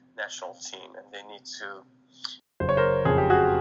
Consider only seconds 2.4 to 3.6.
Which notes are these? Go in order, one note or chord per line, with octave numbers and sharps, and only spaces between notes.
F#1 C5
C#5
A#4 C5
F2 C#3 G#4
G4
F#4 G#4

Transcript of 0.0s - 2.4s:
national team, and they need to.